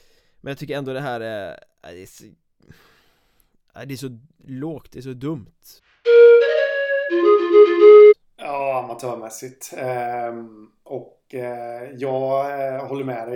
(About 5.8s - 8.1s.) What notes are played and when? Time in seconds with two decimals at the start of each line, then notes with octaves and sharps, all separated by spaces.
6.05 A#4
6.41 C#5
6.48 D#5
6.56 C#5
7.10 F4
7.24 G#4
7.37 F4
7.51 G#4
7.65 F4
7.79 G#4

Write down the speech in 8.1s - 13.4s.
ja amatörmässigt. Ehm, och eh, jag eh, håller med dig.